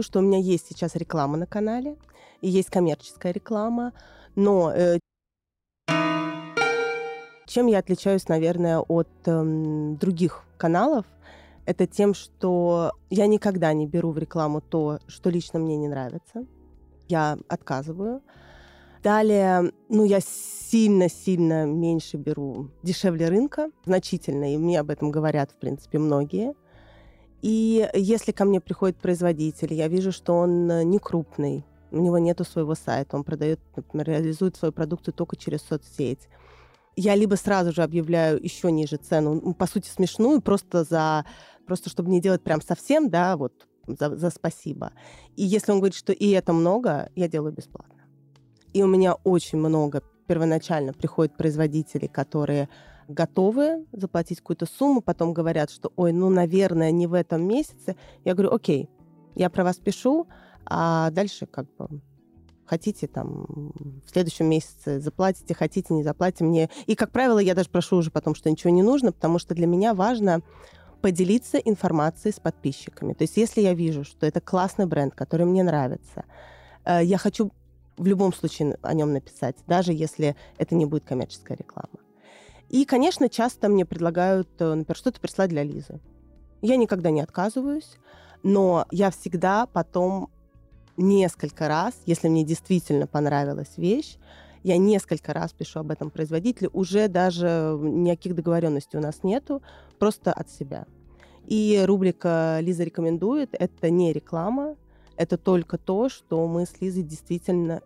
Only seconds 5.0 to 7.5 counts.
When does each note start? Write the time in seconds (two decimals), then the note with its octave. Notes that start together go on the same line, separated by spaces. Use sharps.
5.88 E3 D#4
6.57 A#4 G5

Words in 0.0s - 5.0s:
что у меня есть сейчас реклама на канале, и есть коммерческая реклама. Но э,